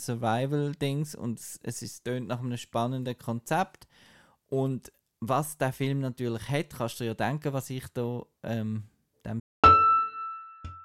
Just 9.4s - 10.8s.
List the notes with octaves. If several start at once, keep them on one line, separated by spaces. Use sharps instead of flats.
E6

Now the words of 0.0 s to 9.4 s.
Survival-Dings und es, es ist, tönt nach einem spannenden Konzept. Und was der Film natürlich hat, kannst du dir ja denken, was ich da ähm, dem